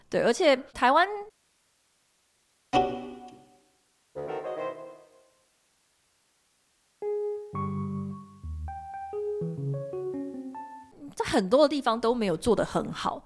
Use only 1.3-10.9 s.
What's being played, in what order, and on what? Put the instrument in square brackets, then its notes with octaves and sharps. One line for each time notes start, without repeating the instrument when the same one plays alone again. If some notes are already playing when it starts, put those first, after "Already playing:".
[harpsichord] B3 C#4 D4 F#4 G4
[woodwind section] D2
D#3 E3 C4 F#4 A4 A#4
G#3 F#4 C5 C#5 D#5
B2 D#3 E4 C5
[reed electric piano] G#4
G2 D3 G3 C#6
[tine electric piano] D#2
G5
G5
G#4
E3
C#3
C#5
F#4
C#4
C4
A5